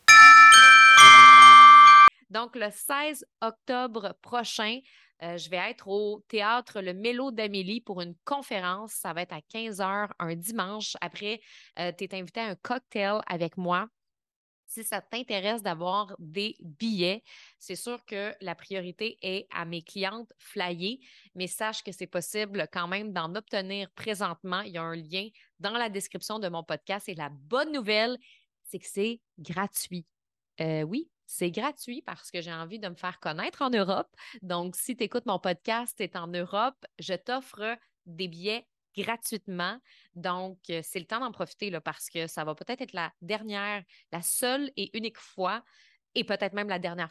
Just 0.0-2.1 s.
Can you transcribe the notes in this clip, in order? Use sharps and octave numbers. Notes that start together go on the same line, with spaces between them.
E6 A6 D7
G6 D7 G7
D6 C7 G7
D6 C7 G7
D6 G6 D7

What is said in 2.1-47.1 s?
Donc, le 16 octobre prochain, euh, je vais être au théâtre Le Mélo d'Amélie pour une conférence. Ça va être à 15 h un dimanche. Après, euh, tu es invité à un cocktail avec moi. Si ça t'intéresse d'avoir des billets, c'est sûr que la priorité est à mes clientes flyées, mais sache que c'est possible quand même d'en obtenir présentement. Il y a un lien dans la description de mon podcast et la bonne nouvelle, c'est que c'est gratuit. Euh, oui, c'est gratuit parce que j'ai envie de me faire connaître en Europe. Donc, si tu écoutes mon podcast, tu es en Europe, je t'offre des billets gratuitement. Donc, euh, c'est le temps d'en profiter là, parce que ça va peut-être être la dernière, la seule et unique fois et peut-être même la dernière